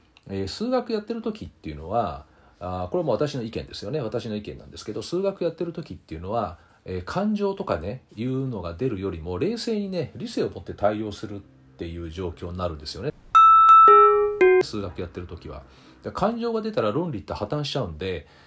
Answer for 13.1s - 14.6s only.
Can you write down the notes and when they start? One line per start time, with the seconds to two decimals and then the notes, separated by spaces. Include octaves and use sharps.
13.35 E6
13.69 E6
13.88 G#4
14.41 F#4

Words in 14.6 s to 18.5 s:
数学やってる時は。感情が出たら論理って破綻しちゃうんで、